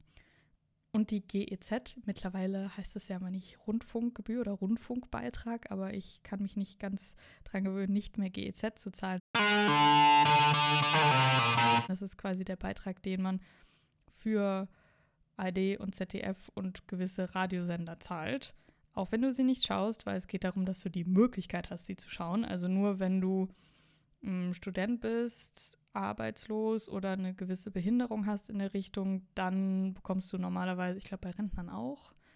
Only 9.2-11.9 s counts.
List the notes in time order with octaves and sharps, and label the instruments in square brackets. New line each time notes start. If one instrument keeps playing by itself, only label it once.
[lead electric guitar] A#3
G#3
D3
D3
D3
D3
D#3
D3
C3
A#2
A#2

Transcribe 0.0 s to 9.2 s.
Und die GEZ, mittlerweile heißt es ja mal nicht Rundfunkgebühr oder Rundfunkbeitrag, aber ich kann mich nicht ganz dran gewöhnen, nicht mehr GEZ zu zahlen.